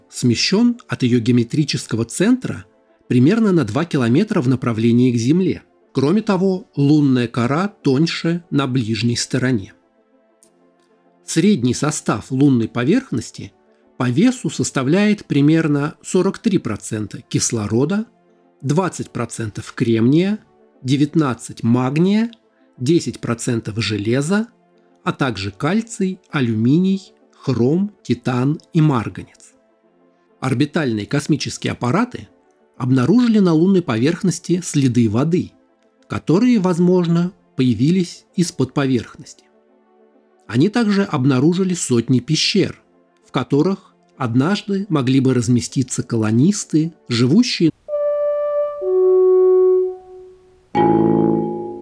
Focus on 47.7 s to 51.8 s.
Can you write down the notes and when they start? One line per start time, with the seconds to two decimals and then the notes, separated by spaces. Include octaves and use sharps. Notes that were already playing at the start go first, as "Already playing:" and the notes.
47.90 D5
48.83 F#4
50.75 A1 F4 G#5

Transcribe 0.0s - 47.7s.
смещен от ее геометрического центра примерно на 2 километра в направлении к Земле. Кроме того, лунная кора тоньше на ближней стороне. Средний состав лунной поверхности по весу составляет примерно 43% кислорода, 20% кремния, 19% магния, 10% железа, а также кальций, алюминий, хром, титан и марганец. Орбитальные космические аппараты обнаружили на лунной поверхности следы воды, которые, возможно, появились из-под поверхности. Они также обнаружили сотни пещер, в которых однажды могли бы разместиться колонисты, живущие